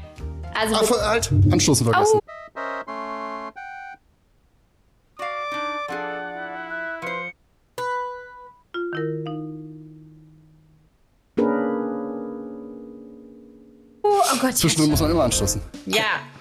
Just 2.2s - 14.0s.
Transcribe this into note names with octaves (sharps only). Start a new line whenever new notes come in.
D#5 E5
C#4 A#4 C5 D#5 E5
A3 C#4 C6
F#5 G5
F#4 D5 F5 D6
D4 D#4
F3 D4 G#4 A4 F#5
E4
E5 F#6
F3 B4 C5 C#7
B4
F4
D#3 E4 A#4
D#4 F5
A#3 C#4 D4 G#4 A#4 B4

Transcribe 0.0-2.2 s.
Also Ah, voll, halt, anstoßen vergessen.